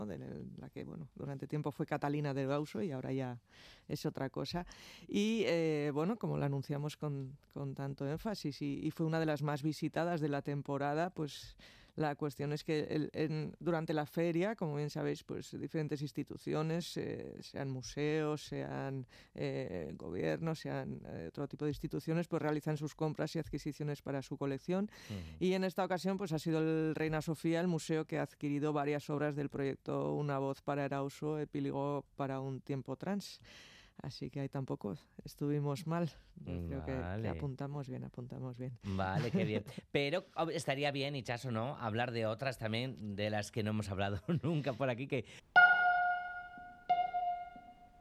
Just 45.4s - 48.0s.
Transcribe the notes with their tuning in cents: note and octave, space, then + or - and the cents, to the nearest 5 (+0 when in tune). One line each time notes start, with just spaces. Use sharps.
F5 +40
F5 +25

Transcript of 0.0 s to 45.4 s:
de la que bueno, durante tiempo fue Catalina de Erauso y ahora ya es otra cosa. Y eh, bueno, como lo anunciamos con, con tanto énfasis y, y, fue una de las más visitadas de la temporada, pues la cuestión es que el, en, durante la feria, como bien sabéis, pues diferentes instituciones, eh, sean museos, sean eh, gobiernos, sean eh, otro tipo de instituciones, pues realizan sus compras y adquisiciones para su colección. Uh -huh. Y en esta ocasión, pues ha sido el Reina Sofía, el museo que ha adquirido varias obras del proyecto Una voz para Erauso, epílogo para un tiempo trans. Así que ahí tampoco estuvimos mal. Creo vale. que, apuntamos bien, apuntamos bien. Vale, qué bien. Pero estaría bien, Ichazo, ¿no? Hablar de otras también, de las que no hemos hablado nunca por aquí, que,